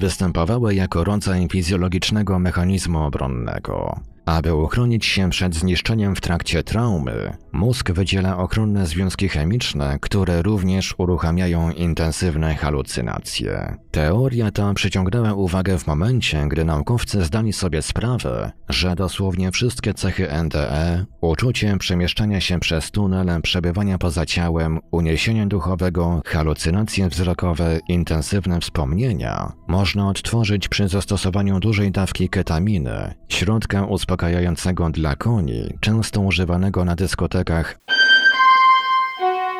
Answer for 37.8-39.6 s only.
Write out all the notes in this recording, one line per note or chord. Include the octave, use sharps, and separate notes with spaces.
G6
C6
F#4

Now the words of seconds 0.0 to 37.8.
występowały jako rodzaj fizjologicznego mechanizmu obronnego. Aby uchronić się przed zniszczeniem w trakcie traumy, mózg wydziela ochronne związki chemiczne, które również uruchamiają intensywne halucynacje. Teoria ta przyciągnęła uwagę w momencie, gdy naukowcy zdali sobie sprawę, że dosłownie wszystkie cechy NDE, uczucie przemieszczania się przez tunel, przebywania poza ciałem, uniesienie duchowego, halucynacje wzrokowe, intensywne wspomnienia, można odtworzyć przy zastosowaniu dużej dawki ketaminy, środka uspokajającego dla koni, często używanego na dyskotekach